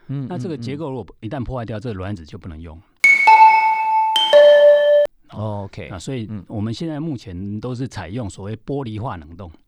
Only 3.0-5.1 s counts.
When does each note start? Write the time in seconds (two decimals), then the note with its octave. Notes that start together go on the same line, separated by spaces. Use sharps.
3.04 C#7
3.27 A5
4.16 G7
4.33 D5